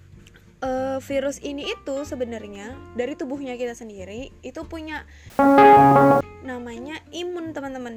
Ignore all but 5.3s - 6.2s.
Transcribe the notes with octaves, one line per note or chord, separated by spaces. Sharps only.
C#4
G#4
C#3
C#4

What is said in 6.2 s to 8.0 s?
namanya imun teman-teman.